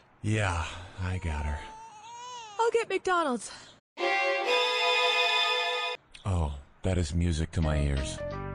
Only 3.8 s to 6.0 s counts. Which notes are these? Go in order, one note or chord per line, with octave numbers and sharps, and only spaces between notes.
F4 G4 C#5
A4 B4 F5 G#5 D#6 A6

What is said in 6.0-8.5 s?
Oh, that is music to my ears.